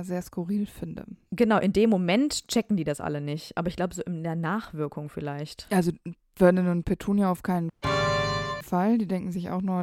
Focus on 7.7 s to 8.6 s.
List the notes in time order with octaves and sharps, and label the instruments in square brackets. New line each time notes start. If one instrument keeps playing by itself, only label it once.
[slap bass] G#1 A#2 [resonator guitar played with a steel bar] C#3 G3 [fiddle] D5 [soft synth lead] C6